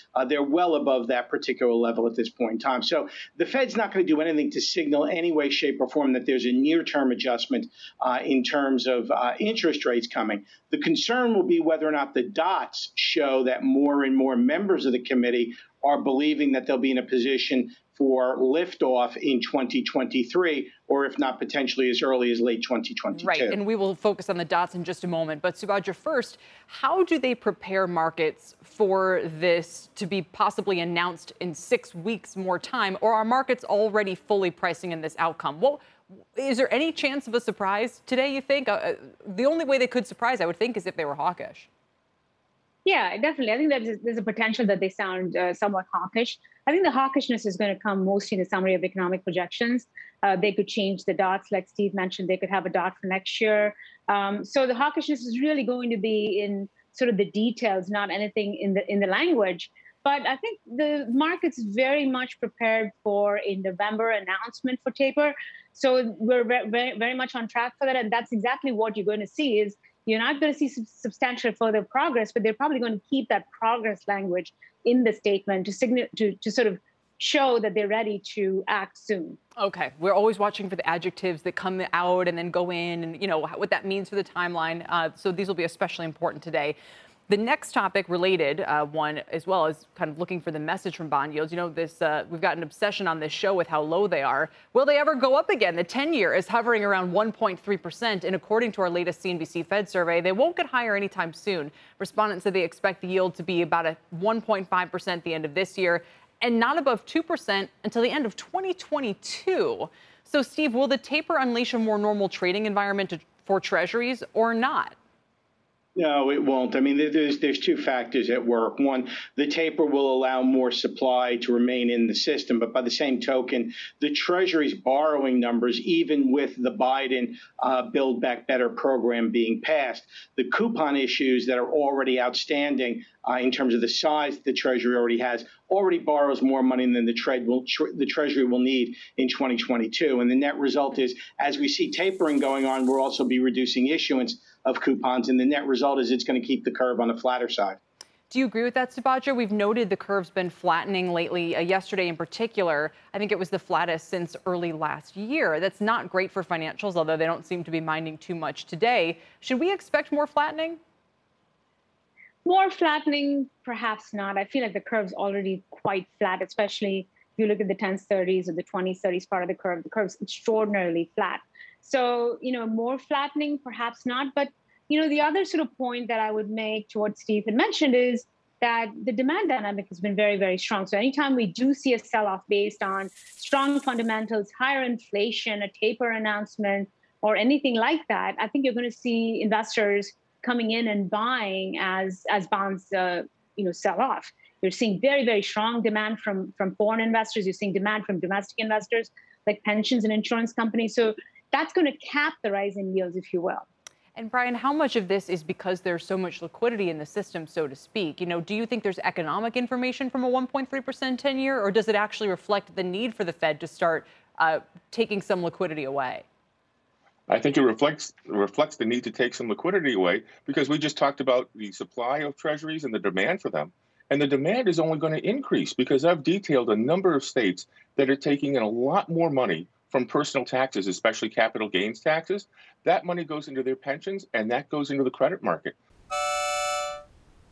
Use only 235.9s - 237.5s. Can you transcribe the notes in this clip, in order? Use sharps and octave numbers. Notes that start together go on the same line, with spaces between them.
D5 F#5 E6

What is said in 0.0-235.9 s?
Uh, they're well above that particular level at this point in time. So the Fed's not going to do anything to signal any way, shape, or form that there's a near term adjustment uh, in terms of uh, interest rates coming. The concern will be whether or not the dots show that more and more members of the committee are believing that they'll be in a position for liftoff in 2023, or if not potentially as early as late 2022. Right, and we will focus on the dots in just a moment. But Subhadra, first, how do they prepare markets for this to be possibly announced in six weeks more time, or are markets already fully pricing in this outcome? Well, is there any chance of a surprise today? You think uh, uh, the only way they could surprise, I would think, is if they were hawkish. Yeah, definitely. I think that there's a potential that they sound uh, somewhat hawkish. I think the hawkishness is going to come mostly in the summary of economic projections. Uh, they could change the dots, like Steve mentioned. They could have a dot for next year. Um, so the hawkishness is really going to be in sort of the details, not anything in the in the language. But I think the market's very much prepared for a November announcement for taper. So we're very, very much on track for that. And that's exactly what you're going to see is you're not going to see substantial further progress, but they're probably going to keep that progress language in the statement to, signal, to, to sort of show that they're ready to act soon. Okay, we're always watching for the adjectives that come out and then go in, and you know what that means for the timeline. Uh, so these will be especially important today. The next topic related uh, one as well is kind of looking for the message from bond yields. You know, this uh, we've got an obsession on this show with how low they are. Will they ever go up again? The 10-year is hovering around 1.3 percent, and according to our latest CNBC Fed survey, they won't get higher anytime soon. Respondents said they expect the yield to be about a 1.5 percent the end of this year, and not above 2 percent until the end of 2022. So, Steve, will the taper unleash a more normal trading environment for Treasuries or not? No, it won't. I mean, there's there's two factors at work. One, the taper will allow more supply to remain in the system, but by the same token, the Treasury's borrowing numbers, even with the Biden uh, Build Back Better program being passed, the coupon issues that are already outstanding uh, in terms of the size the Treasury already has, already borrows more money than the, will, the Treasury will need in 2022. And the net result is, as we see tapering going on, we'll also be reducing issuance of coupons. And the net result is it's going to keep the curve on the flatter side. Do you agree with that, Subhadra? We've noted the curve's been flattening lately. Uh, yesterday, in particular, I think it was the flattest since early last year. That's not great for financials, although they don't seem to be minding too much today. Should we expect more flattening? More flattening, perhaps not. I feel like the curve's already quite flat, especially if you look at the 10s, 30s, or the 20s, 30s part of the curve. The curve's extraordinarily flat. So, you know, more flattening, perhaps not. But, you know, the other sort of point that I would make to what Steve had mentioned is that the demand dynamic has been very, very strong. So anytime we do see a sell-off based on strong fundamentals, higher inflation, a taper announcement, or anything like that, I think you're going to see investors coming in and buying as as bonds, uh, you know, sell off. You're seeing very, very strong demand from from foreign investors. You're seeing demand from domestic investors like pensions and insurance companies. So that's going to cap the rise in yields, if you will. And Brian, how much of this is because there's so much liquidity in the system, so to speak? You know, do you think there's economic information from a 1.3% 10 year, or does it actually reflect the need for the Fed to start uh, taking some liquidity away? I think it reflects reflects the need to take some liquidity away because we just talked about the supply of treasuries and the demand for them. And the demand is only going to increase because I've detailed a number of states that are taking in a lot more money from personal taxes, especially capital gains taxes. That money goes into their pensions and that goes into the credit market.